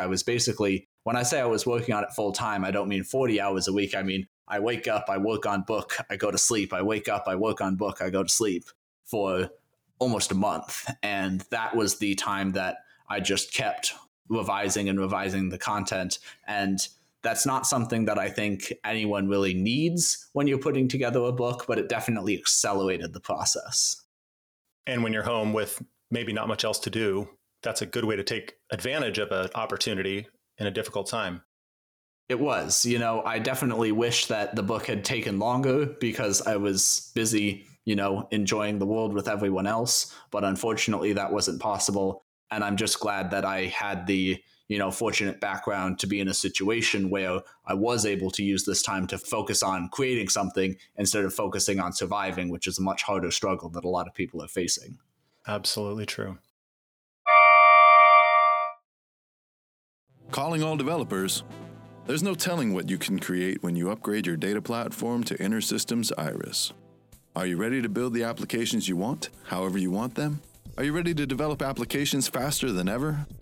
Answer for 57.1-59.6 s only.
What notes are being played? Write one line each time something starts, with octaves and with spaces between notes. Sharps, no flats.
D#5 F5 A#5 D6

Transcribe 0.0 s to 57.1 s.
I was basically, when I say I was working on it full time, I don't mean 40 hours a week. I mean, I wake up, I work on book, I go to sleep. I wake up, I work on book, I go to sleep for almost a month. And that was the time that I just kept revising and revising the content. And that's not something that I think anyone really needs when you're putting together a book, but it definitely accelerated the process. And when you're home with maybe not much else to do, that's a good way to take advantage of an opportunity in a difficult time. It was. You know, I definitely wish that the book had taken longer because I was busy, you know, enjoying the world with everyone else. But unfortunately, that wasn't possible. And I'm just glad that I had the, you know, fortunate background to be in a situation where I was able to use this time to focus on creating something instead of focusing on surviving, which is a much harder struggle that a lot of people are facing. Absolutely true.